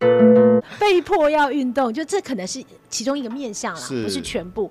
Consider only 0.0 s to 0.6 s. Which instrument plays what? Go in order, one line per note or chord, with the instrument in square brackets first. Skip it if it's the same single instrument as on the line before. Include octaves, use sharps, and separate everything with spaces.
[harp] A#2 A4 B4
A3
A#2